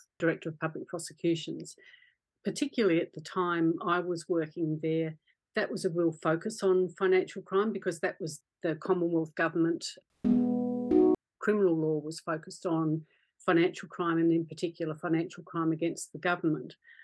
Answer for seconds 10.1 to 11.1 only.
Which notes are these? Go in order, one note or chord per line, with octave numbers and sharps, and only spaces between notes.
G#3 B3
D#4 F#4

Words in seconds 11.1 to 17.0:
Criminal law was focused on financial crime and, in particular, financial crime against the government.